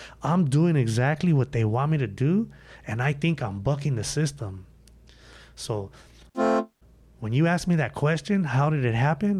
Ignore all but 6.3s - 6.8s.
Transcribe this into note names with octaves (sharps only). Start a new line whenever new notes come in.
A3 C4 F4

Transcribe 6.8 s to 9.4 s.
when you ask me that question, how did it happen?